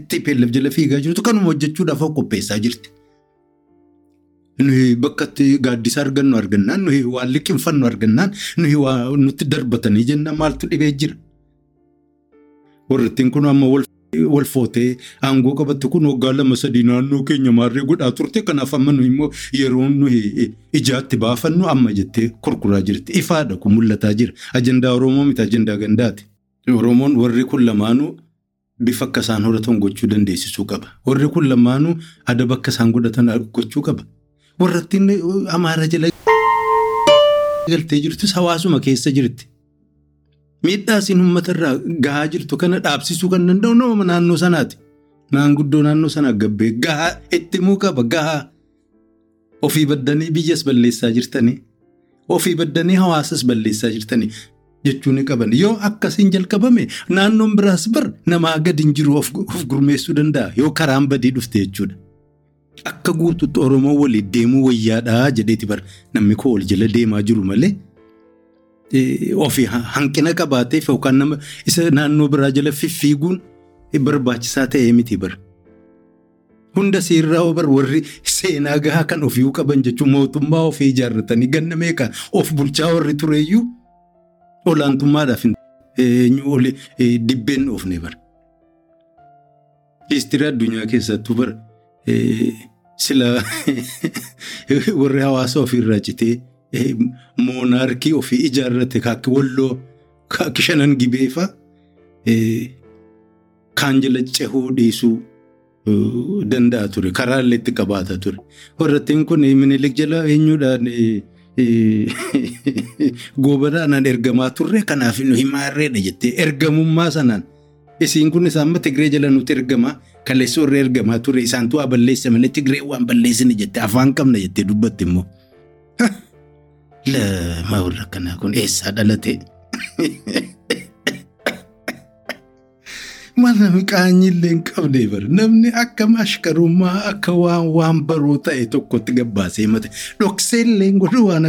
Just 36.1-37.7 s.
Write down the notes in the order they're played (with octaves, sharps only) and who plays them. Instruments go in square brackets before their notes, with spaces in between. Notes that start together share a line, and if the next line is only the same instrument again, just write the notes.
[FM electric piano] A4 A#5 C6
[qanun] D5